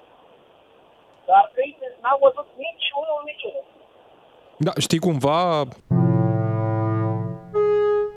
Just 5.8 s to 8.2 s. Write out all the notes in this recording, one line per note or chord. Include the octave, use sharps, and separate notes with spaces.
A2 C3 F3
G#4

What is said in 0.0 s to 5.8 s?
dar câini n-am văzut nici unul, nici unul. Da, știi cumva